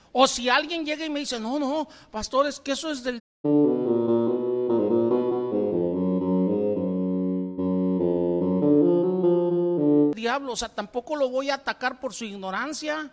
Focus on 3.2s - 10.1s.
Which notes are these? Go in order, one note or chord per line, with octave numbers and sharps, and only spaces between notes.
D3
B2
A#2
A#2
B2
A#2
G#2
A#2
B2
B2
G#2
F2
F#2
F#2
G#2
F#2
F#2
F2
F#2
D3
F3
F#3
F3
F3
D3